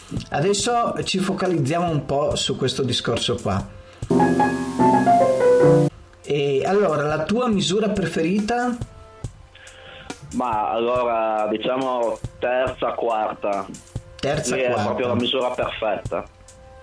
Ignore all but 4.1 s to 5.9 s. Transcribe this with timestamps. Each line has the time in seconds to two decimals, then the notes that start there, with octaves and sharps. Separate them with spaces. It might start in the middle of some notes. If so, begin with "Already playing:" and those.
Already playing: E2 C3 F3
4.20 G#5
4.40 G#5
4.79 C2 B2 A5
4.93 G#5
5.06 F5
5.20 C5
5.40 B4
5.60 D3 F3 B4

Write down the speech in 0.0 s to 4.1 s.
adesso ci focalizziamo un po' su questo discorso qua.